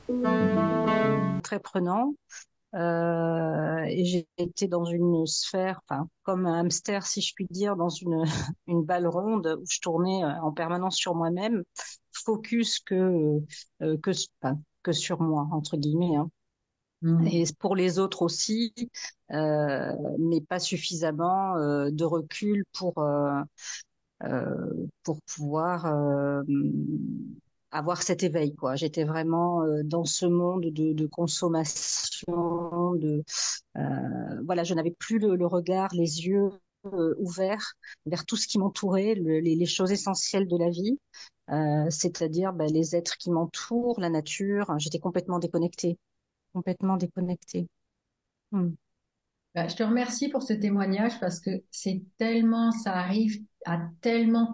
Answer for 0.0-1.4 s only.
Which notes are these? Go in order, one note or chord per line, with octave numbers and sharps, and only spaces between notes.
B3
F#3 A3
G2
E3 A3
B3
G#3 A3
C#3
F#3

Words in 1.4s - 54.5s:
très prenant. Euh, et j'ai été dans une sphère, enfin comme un hamster si je puis dire, dans une une balle ronde où je tournais euh, en permanence sur moi-même, focus que euh, que que sur moi entre guillemets. Hein. Mmh. Et pour les autres aussi, euh, mais pas suffisamment euh, de recul pour euh, pour pouvoir avoir cet éveil quoi j'étais vraiment euh, dans ce monde de, de consommation de euh, voilà je n'avais plus le, le, regard les yeux euh, ouverts vers tout ce qui m'entourait les, choses essentielles de la vie euh, c'est-à-dire ben, les êtres qui m'entourent la nature. J'étais complètement déconnectée. Complètement déconnectée. Hmm. ben, je te remercie pour ce témoignage parce que c'est tellement ça arrive à tellement